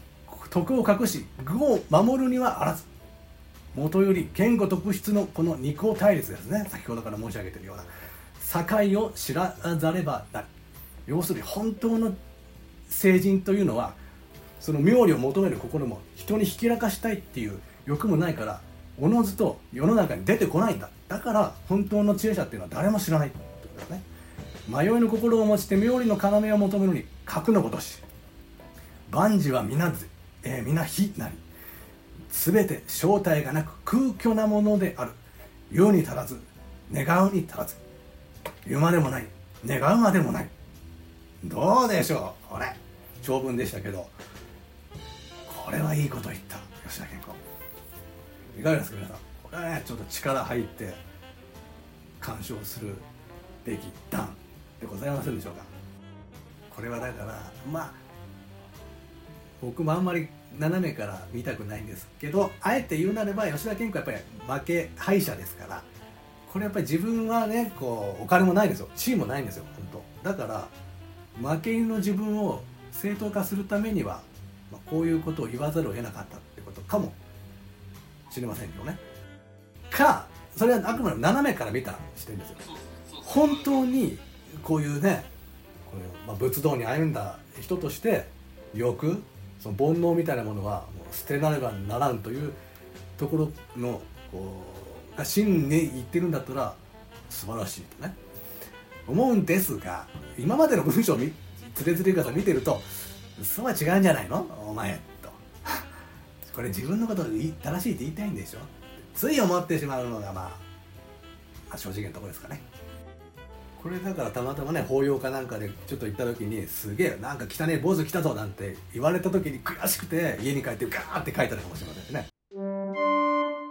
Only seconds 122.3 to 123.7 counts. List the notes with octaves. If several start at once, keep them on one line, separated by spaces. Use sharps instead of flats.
G3
D4 C6